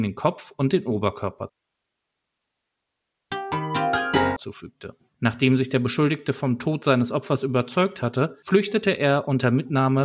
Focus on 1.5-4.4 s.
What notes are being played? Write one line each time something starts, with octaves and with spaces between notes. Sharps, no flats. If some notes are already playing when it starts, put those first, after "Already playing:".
G4
D#3 B5
C4 F4 G4
G#4 G5 G#5 F6
F#1 C4 G#4 A#4 B5